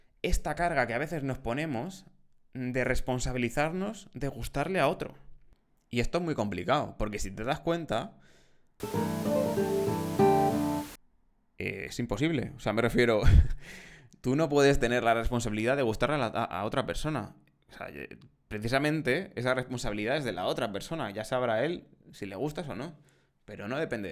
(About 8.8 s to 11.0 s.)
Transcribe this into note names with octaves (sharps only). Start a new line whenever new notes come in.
A4
G2 E3 A3 A#4
G2 E3 A3 D5
C5
A#4
G2 E3 A3 G4
G2 E3 A3 A4
F2 D3 A3 G4
F2 D3 A3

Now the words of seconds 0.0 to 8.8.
esta carga que a veces nos ponemos de responsabilizarnos de gustarle a otro. Y esto es muy complicado, porque si te das cuenta,